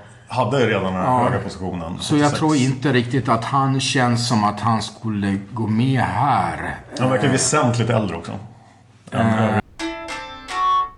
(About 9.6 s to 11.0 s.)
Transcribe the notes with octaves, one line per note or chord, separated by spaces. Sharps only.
D4 E4
C4 D4 A4
C#4 D4 F#4 A4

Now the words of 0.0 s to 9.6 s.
hade redan den här Ja. höga positionen. Så jag 86. tror inte riktigt att han känns som att han skulle gå med här. Han verkar väsentligt äldre också. Än Eh.